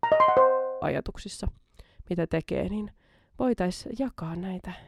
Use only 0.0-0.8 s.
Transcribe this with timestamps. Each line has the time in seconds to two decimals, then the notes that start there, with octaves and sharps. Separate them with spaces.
0.03 A#5
0.12 D#5
0.20 C6
0.28 F#5
0.37 C5